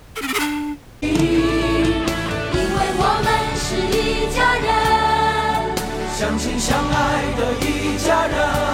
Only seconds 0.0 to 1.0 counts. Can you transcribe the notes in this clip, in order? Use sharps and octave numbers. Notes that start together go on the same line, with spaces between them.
A4
C#4
C4
G#4
D4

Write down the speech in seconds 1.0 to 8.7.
因为我们是一家人。相亲相爱的一家人，